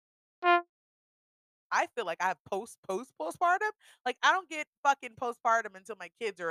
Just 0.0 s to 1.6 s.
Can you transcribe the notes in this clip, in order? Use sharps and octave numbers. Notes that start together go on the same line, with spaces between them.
F4